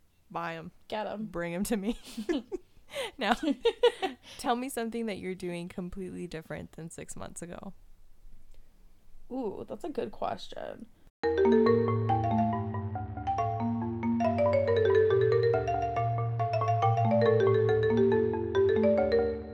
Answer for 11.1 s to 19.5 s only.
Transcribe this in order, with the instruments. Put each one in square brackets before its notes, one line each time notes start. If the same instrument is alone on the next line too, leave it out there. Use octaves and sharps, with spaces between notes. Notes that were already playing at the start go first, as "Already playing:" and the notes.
[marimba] E2 A#4
G4
A#3
A4
A2 A#4
A2
E2 G5
F5
A3
F5
G2
G2
D2
D2
G5
A2 F5
A#3
F2
A#3
F5
G2 E5
D5
G2
C#5
G2 A#4
A4
G2 G4
A4
A#2 G4
A4
A#2 A#4
A#4
D2 E5
F5
D2
F5
A#2 F5
A#2
A2 F5
E5
A2
F5
A#2 G5
F5
A3
D5
A#4
A2 A4
G4
A2
A4
D2 A4
A4
A#3
G4
F2 A4
F2
G2 G4
A4
A3
D5
D2 C#5
A#4
D2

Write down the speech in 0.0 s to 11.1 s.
Buy them. Get them. Bring them to me. now, tell me something that you're doing completely different than six months ago. Ooh, that's a good question.